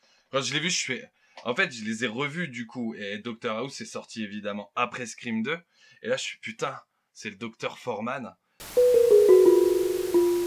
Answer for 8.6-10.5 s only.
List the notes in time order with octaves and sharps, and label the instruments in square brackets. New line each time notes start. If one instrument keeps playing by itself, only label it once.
[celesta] B4
A#4
G#4
F#4
F4
F4